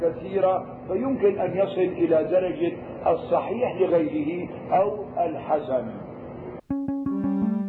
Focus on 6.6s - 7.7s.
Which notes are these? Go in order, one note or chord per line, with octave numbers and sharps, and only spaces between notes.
C#4
C#4
G3 C#4
C#4
A3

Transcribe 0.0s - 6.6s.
كثيرة فيمكن أن يصل إلى درجة الصحيح لغيره أو الحسن.